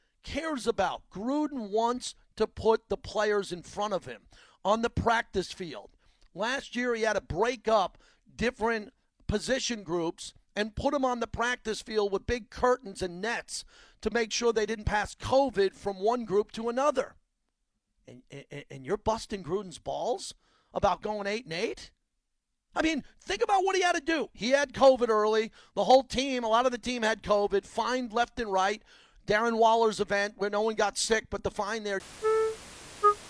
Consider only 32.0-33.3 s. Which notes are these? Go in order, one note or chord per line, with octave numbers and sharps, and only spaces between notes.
A4
G#4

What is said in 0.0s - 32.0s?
cares about. Gruden wants to put the players in front of him on the practice field. Last year, he had to break up different position groups and put them on the practice field with big curtains and nets to make sure they didn't pass COVID from one group to another. And, and, and you're busting Gruden's balls about going eight and eight? I mean, think about what he had to do. He had COVID early. The whole team, a lot of the team had COVID, fined left and right. Darren Waller's event where no one got sick, but the fine there.